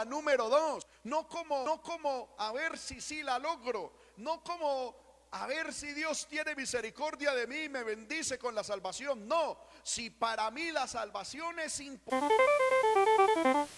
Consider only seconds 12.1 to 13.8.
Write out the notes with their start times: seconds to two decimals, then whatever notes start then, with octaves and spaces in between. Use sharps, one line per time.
12.12 C4
12.21 D4
12.30 A4
12.39 C5
12.47 D5
12.59 C5
12.71 C5
12.83 A4
12.95 G4
13.06 A4
13.18 G4
13.28 A4
13.36 E4
13.44 C4
13.54 D4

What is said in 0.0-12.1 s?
número dos, no como, no como a ver si sí la logro, no como a ver si Dios tiene misericordia de mí y me bendice con la salvación. No, si para mí la salvación es